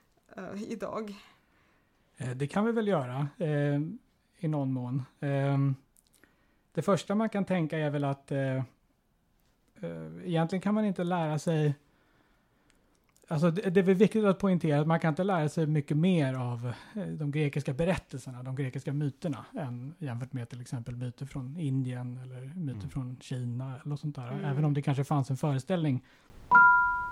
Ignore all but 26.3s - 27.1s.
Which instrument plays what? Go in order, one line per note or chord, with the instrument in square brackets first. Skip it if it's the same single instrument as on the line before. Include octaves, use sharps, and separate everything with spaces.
[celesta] B5 F6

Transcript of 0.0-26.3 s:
eh, idag? Eh, det kan vi väl göra eh, i någon mån. Eh, det första man kan tänka är väl att eh, eh egentligen kan man inte lära sig Alltså det, det är väl viktigt att poängtera att man kan inte lära sig mycket mer av eh, de grekiska berättelserna, de grekiska myterna, än jämfört med till exempel myter från Indien eller myter Mm. från Kina eller sånt där. Mm. Även om det kanske fanns en föreställning